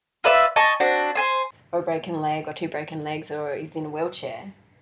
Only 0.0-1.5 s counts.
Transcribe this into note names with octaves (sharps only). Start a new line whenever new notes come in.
F4 B4 D5 E5
D#5 G#5 A5 C#6
C4 D4 F#4
C5 G#5 C6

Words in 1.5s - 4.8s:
or a broken leg, or two broken legs, or is in a wheelchair,